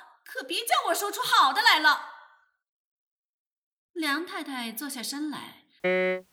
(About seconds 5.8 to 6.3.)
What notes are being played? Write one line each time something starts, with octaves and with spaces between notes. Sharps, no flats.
F#3